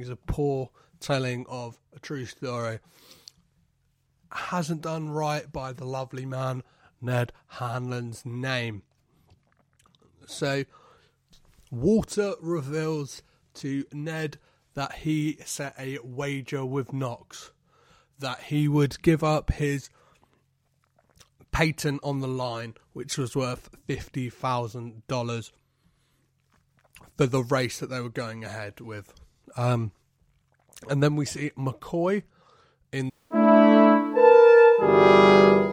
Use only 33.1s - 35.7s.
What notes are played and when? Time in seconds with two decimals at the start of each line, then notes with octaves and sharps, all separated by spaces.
33.33 A3 D4 E4
34.15 A#4 B4 A5
34.80 G1 E3 G3 F#4 G#4 A#4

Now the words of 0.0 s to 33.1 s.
it's a poor telling of a true story. Hasn't done right by the lovely man Ned Hanlan's name. So, Walter reveals to Ned that he set a wager with Knox that he would give up his patent on the line, which was worth fifty thousand dollars for the race that they were going ahead with. Um, and then we see McCoy in